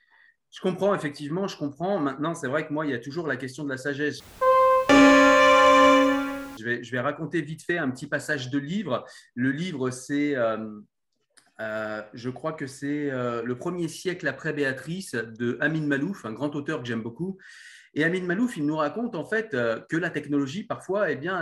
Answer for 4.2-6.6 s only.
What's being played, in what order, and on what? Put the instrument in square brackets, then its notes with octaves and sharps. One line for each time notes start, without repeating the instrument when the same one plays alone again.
[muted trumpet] C5
[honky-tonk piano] C#4 [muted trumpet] C5 [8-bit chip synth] D5